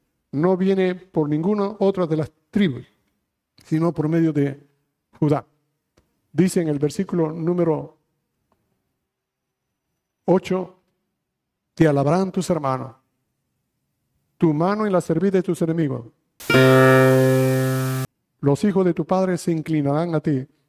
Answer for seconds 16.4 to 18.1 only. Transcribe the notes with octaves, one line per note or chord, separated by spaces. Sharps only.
C3 A#4